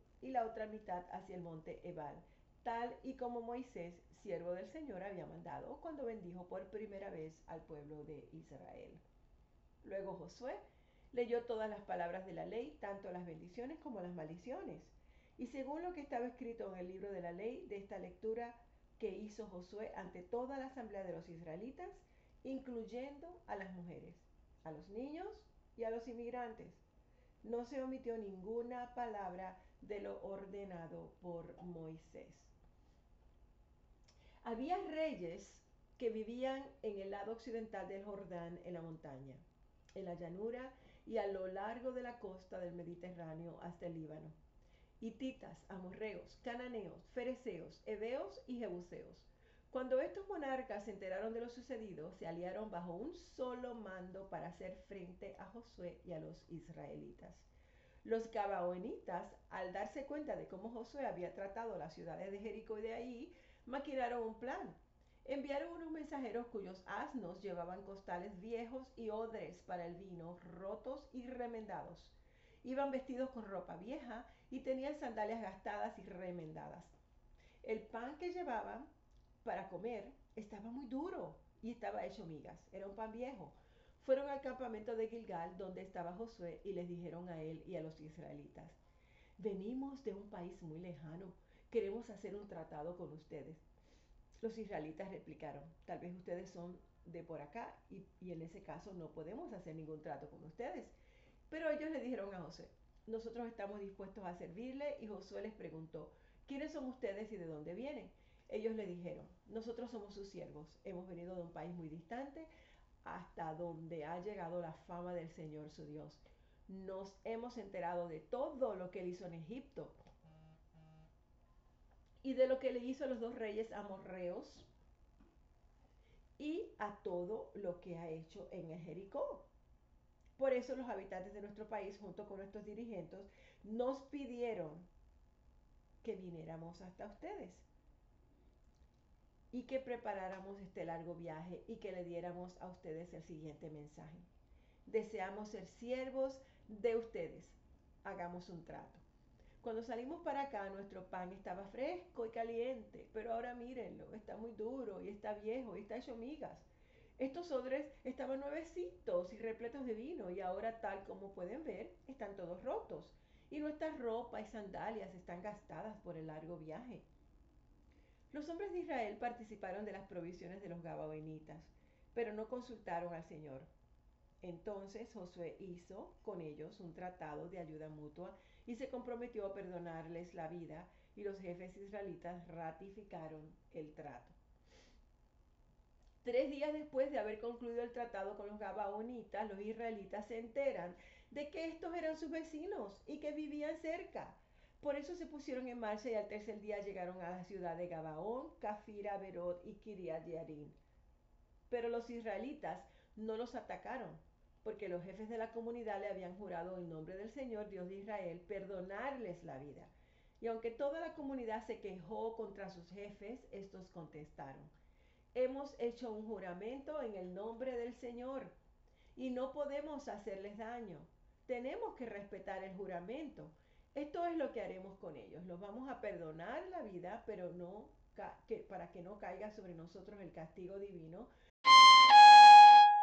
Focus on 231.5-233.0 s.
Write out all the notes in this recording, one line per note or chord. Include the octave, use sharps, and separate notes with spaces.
C6
G#5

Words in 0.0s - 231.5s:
y la otra mitad hacia el monte Ebal, tal y como Moisés siervo del Señor había mandado cuando bendijo por primera vez al pueblo de Israel. Luego Josué leyó todas las palabras de la ley, tanto las bendiciones como las maldiciones. Y según lo que estaba escrito en el libro de la ley, de esta lectura que hizo Josué ante toda la asamblea de los israelitas, incluyendo a las mujeres, a los niños y a los inmigrantes. No se omitió ninguna palabra de lo ordenado por Moisés. Había reyes que vivían en el lado occidental del Jordán, en la montaña, en la llanura y a lo largo de la costa del Mediterráneo hasta el Líbano. Hititas, amorreos, cananeos, fereceos, heveos y jebuseos. Cuando estos monarcas se enteraron de lo sucedido, se aliaron bajo un solo mando para hacer frente a Josué y a los israelitas. Los gabaonitas, al darse cuenta de cómo Josué había tratado las ciudades de Jericó y de ahí, maquinaron un plan. Enviaron unos mensajeros cuyos asnos llevaban costales viejos y odres para el vino, rotos y remendados. Iban vestidos con ropa vieja y tenían sandalias gastadas y remendadas. El pan que llevaban para comer estaba muy duro y estaba hecho migas. Era un pan viejo fueron al campamento de Gilgal, donde estaba Josué, y les dijeron a él y a los israelitas, venimos de un país muy lejano, queremos hacer un tratado con ustedes. Los israelitas replicaron, tal vez ustedes son de por acá y, en ese caso no podemos hacer ningún trato con ustedes. Pero ellos le dijeron a Josué, nosotros estamos dispuestos a servirle y Josué les preguntó, ¿quiénes son ustedes y de dónde vienen? Ellos le dijeron, nosotros somos sus siervos, hemos venido de un país muy distante, hasta donde ha llegado la fama del Señor su Dios. Nos hemos enterado de todo lo que él hizo en Egipto y de lo que le hizo a los dos reyes amorreos y a todo lo que ha hecho en Jericó. Por eso los habitantes de nuestro país, junto con nuestros dirigentes, nos pidieron que viniéramos hasta ustedes y que preparáramos este largo viaje y que le diéramos a ustedes el siguiente mensaje. Deseamos ser siervos de ustedes. Hagamos un trato. Cuando salimos para acá, nuestro pan estaba fresco y caliente, pero ahora mírenlo, está muy duro y está viejo y está hecho migas. Estos odres estaban nuevecitos y repletos de vino y ahora, tal como pueden ver, están todos rotos. Y nuestras ropa y sandalias están gastadas por el largo viaje. Los hombres de Israel participaron de las provisiones de los Gabaonitas, pero no consultaron al Señor. Entonces Josué hizo con ellos un tratado de ayuda mutua y se comprometió a perdonarles la vida y los jefes israelitas ratificaron el trato. Tres días después de haber concluido el tratado con los Gabaonitas, los israelitas se enteran de que estos eran sus vecinos y que vivían cerca. Por eso se pusieron en marcha y al tercer día llegaron a la ciudad de Gabaón, Cafira, Berot y Kiriat Yarim. Pero los israelitas no los atacaron, porque los jefes de la comunidad le habían jurado en nombre del Señor Dios de Israel perdonarles la vida. Y aunque toda la comunidad se quejó contra sus jefes, estos contestaron, hemos hecho un juramento en el nombre del Señor y no podemos hacerles daño. Tenemos que respetar el juramento esto es lo que haremos con ellos. Los vamos a perdonar la vida, pero no para que no caiga sobre nosotros el castigo divino